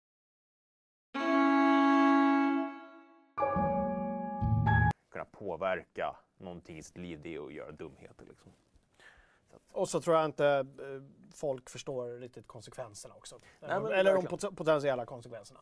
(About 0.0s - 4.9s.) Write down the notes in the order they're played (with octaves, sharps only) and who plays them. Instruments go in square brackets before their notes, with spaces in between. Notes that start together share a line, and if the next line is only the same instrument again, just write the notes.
[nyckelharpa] C#4 E4
[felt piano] C#5 G#5 D6
[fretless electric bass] F#3 G#3 A#3
E1 D#2 A2
[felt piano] G#5 A5 G#6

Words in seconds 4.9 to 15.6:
kunna påverka någonting i sitt liv det är att göra dumheter. Liksom. Och så tror jag inte eh, folk förstår riktigt konsekvenserna också. Nej, men eller de pot- potentiella konsekvenserna.